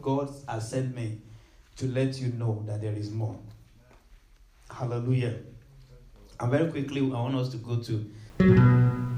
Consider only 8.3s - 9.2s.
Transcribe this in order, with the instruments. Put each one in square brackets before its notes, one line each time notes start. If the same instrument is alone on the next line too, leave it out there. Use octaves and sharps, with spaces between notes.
[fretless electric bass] F#3
A#2
B2